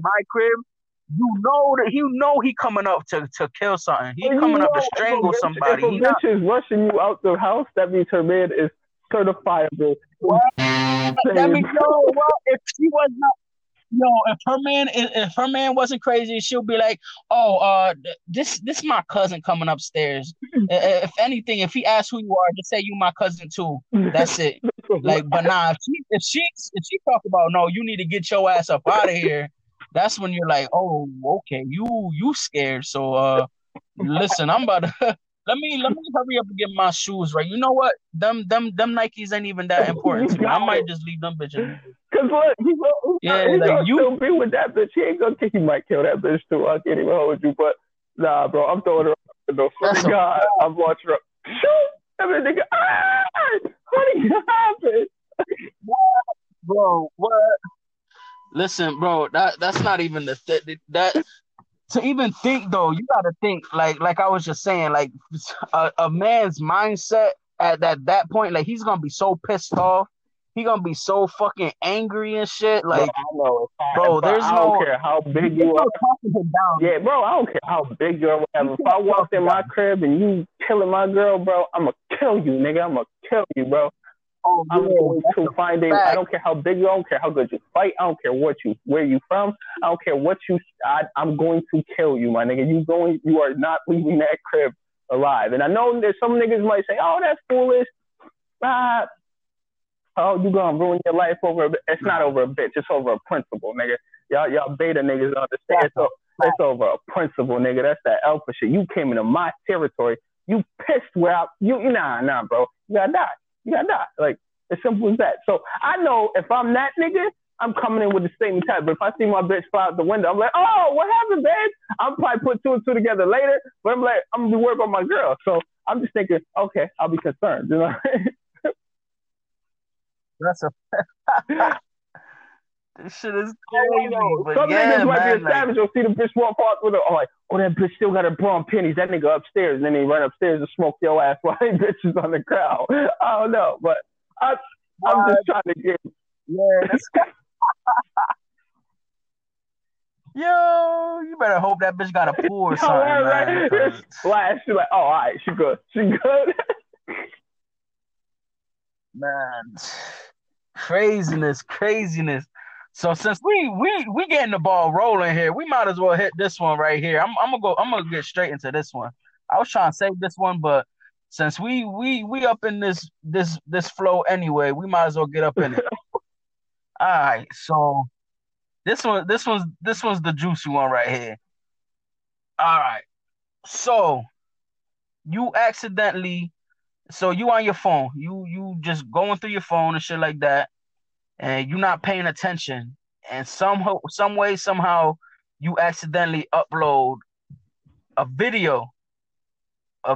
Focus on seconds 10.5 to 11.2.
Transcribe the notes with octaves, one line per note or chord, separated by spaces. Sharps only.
C3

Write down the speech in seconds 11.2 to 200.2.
That Insane. means yo, well, if she was not yo, if her man if her man wasn't crazy, she'll be like, "Oh, uh, this this is my cousin coming upstairs. if anything, if he asks who you are, just say you my cousin too. That's it. like, but nah, if she if she if she talk about no, you need to get your ass up out of here. That's when you're like, oh, okay, you you scared. So, uh, listen, I'm about to let me let me hurry up and get my shoes right. You know what? Them them them Nikes ain't even that important to me. I might just leave them bitches. Cause look, he's gonna, yeah, he's like gonna you still be with that bitch. He ain't gonna. He might kill that bitch too. I can't even hold you, but nah, bro, I'm throwing her. No, That's God, a- I'm watching her. Shoot, mean, nigga, ah, what happened? bro, what? Listen, bro, that that's not even the th- that to even think though, you got to think like like I was just saying, like a, a man's mindset at that that point, like he's gonna be so pissed off. He gonna be so fucking angry and shit. Like, bro, bro there's I no. I don't care how big you are. Yeah, bro, I don't care how big you are. Whatever. If I walked in my crib and you killing my girl, bro, I'ma kill you, nigga. I'ma kill you, bro. Oh, I'm going to find a. I don't care how big you. Are. I don't care how good you fight. I don't care what you, where you from. I don't care what you. I, I'm going to kill you, my nigga. You going? You are not leaving that crib alive. And I know that some niggas might say, "Oh, that's foolish." Ah, oh, you gonna ruin your life over? A, it's not over a bitch. It's over a principle, nigga. Y'all, y'all beta niggas understand. So it's over a principle, nigga. That's that alpha shit. You came into my territory. You pissed where I, you, nah, nah, bro. You gotta die you gotta die. Like as simple as that. So I know if I'm that nigga, I'm coming in with the same type. But if I see my bitch fly out the window, I'm like, oh, what happened, babe? I'm probably put two and two together later. But I'm like, I'm gonna be worried about my girl. So I'm just thinking, okay, I'll be concerned. You know. That's a. this shit is crazy. Some yeah, niggas might be a like... savage. You'll see the bitch walk past with her. Oh, like, oh, that bitch still got her bra and pennies. That nigga upstairs. And then they run upstairs and smoke your ass while they bitches on the crowd. I don't know. But I, I'm just trying to get. Yeah. Yo, you better hope that bitch got a pool or something. right, right. Splash. She's like, oh, all right, she good. She good. man, craziness, craziness. So since we we we getting the ball rolling here, we might as well hit this one right here. I'm I'm gonna go. I'm gonna get straight into this one. I was trying to save this one, but since we we we up in this this this flow anyway, we might as well get up in it. All right, so this one this one's this one's the juicy one right here. All right, so you accidentally, so you on your phone, you you just going through your phone and shit like that and you're not paying attention, and somehow, some way, somehow, you accidentally upload a video, a